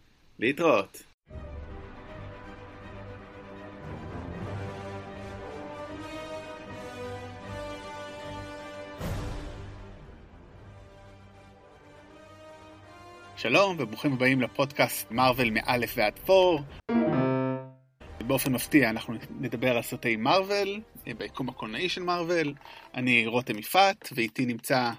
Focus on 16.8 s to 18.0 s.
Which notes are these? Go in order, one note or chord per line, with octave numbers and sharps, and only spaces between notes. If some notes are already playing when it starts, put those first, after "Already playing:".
A#3
E4
D#4
D#3
C3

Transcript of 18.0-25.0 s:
באופן מפתיע אנחנו נדבר על סרטי מארוול, ביקום הקולנועי של מארוול. אני רותם יפעת, ואיתי נמצא...